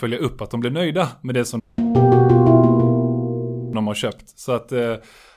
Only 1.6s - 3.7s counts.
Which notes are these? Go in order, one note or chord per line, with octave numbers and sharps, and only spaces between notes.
A#3
B2 G4
B2 F#4
B2 F4
B2 E4
A#3
B2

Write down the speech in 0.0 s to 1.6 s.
följa upp att de blir nöjda med det som